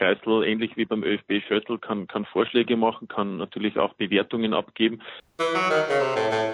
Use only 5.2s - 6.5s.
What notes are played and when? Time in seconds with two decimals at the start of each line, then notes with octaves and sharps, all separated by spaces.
5.39 E3
5.55 F#3
5.70 D#3
5.89 C#3
6.00 C3
6.16 A2
6.31 A2